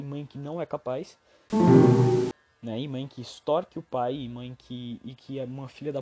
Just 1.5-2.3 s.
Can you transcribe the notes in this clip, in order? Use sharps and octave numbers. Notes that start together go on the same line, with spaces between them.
A3
F3
C3
D#3
B2